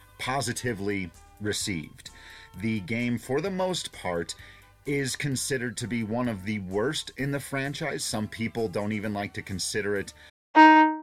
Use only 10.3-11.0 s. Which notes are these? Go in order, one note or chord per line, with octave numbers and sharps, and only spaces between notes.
D#4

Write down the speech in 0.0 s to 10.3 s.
positively received. The game, for the most part, is considered to be one of the worst in the franchise. Some people don't even like to consider it